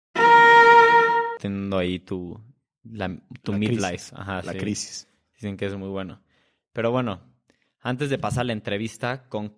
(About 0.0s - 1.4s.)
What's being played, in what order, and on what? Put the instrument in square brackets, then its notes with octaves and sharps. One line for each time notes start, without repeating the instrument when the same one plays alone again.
[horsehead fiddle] A#4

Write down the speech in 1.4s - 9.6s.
teniendo ahí tu, la, tu La midlife. Ajá, La sí. crisis. Dicen que es muy bueno. Pero bueno, antes de pasar la entrevista, ¿con